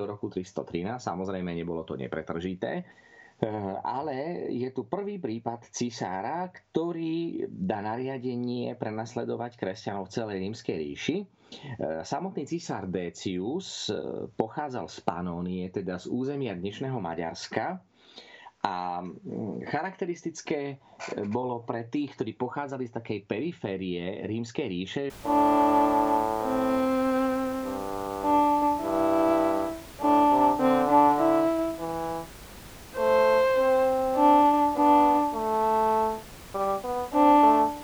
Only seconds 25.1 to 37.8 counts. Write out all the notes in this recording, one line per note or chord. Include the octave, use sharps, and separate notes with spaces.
A2 D4
C4
G2
D4
G2 E4
A2 D4
C3
D3 C4
D4
E4
E3
A3 C5
C4
D4
B3 D4
A3
G3
B3
C4 D4
A3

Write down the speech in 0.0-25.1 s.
roku 313. Samozrejme, nebolo to nepretržité. Ale je tu prvý prípad cisára, ktorý dá nariadenie prenasledovať kresťanov v celej rímskej ríši. Eh, samotný cisár Decius eh, pochádzal z Panónie, teda z územia dnešného Maďarska a charakteristické e, bolo pre tých, ktorí pochádzali z takej periférie rímskej ríše,